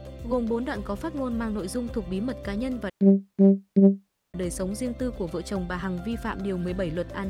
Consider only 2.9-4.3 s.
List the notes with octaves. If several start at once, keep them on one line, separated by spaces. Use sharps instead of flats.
G3
G3
G3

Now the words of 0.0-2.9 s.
gồm 4 đoạn có phát ngôn mang nội dung thuộc bí mật cá nhân và